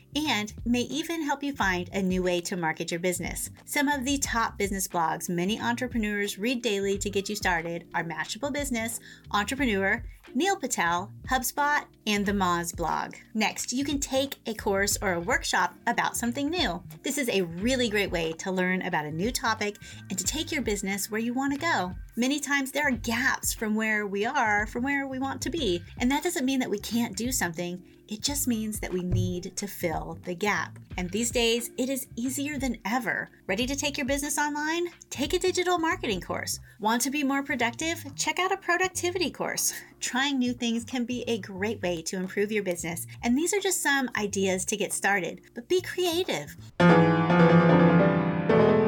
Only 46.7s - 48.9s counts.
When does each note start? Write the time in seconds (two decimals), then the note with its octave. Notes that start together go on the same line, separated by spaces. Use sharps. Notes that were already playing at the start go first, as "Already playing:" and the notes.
46.80 F3
46.89 G#2 E3
47.30 F3
47.39 E3
47.49 F3
47.59 E3
47.69 F2 D3 F3
47.79 E3
47.89 F3
47.99 G3
48.49 E2 B2 A3
48.59 G#3
48.69 A3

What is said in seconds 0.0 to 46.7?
and may even help you find a new way to market your business. Some of the top business blogs many entrepreneurs read daily to get you started are Mashable Business, Entrepreneur, Neil Patel, HubSpot, and the Moz blog. Next, you can take a course or a workshop about something new. This is a really great way to learn about a new topic and to take your business where you want to go. Many times there are gaps from where we are from where we want to be. And that doesn't mean that we can't do something, it just means that we need to fill the gap. And these days, it is easier than ever. Ready to take your business online? Take a digital marketing course. Want to be more productive? Check out a productivity course. Trying new things can be a great way to improve your business. And these are just some ideas to get started. But be creative